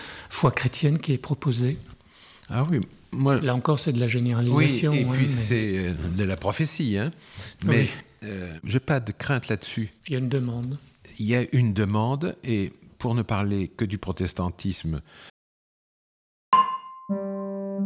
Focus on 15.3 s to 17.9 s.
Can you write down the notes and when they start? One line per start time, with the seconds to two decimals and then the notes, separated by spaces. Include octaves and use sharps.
16.53 C6
17.09 G3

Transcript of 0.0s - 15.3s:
foi chrétienne qui est proposée? Ah oui, moi... Là encore, c'est de la Oui, généralisation. et hein, puis mais c'est de la prophétie, hein. mais Oui. Euh, j'ai pas de crainte là-dessus. Il y a une demande. Il y a une demande, et pour ne parler que du protestantisme,